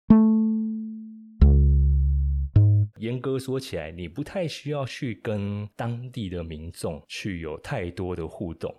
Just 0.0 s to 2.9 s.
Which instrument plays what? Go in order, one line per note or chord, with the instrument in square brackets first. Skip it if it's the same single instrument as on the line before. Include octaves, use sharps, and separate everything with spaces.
[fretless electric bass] A3
C#2
G#2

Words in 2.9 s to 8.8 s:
严格说起来，你不太需要去跟当地的民众去有太多的互动。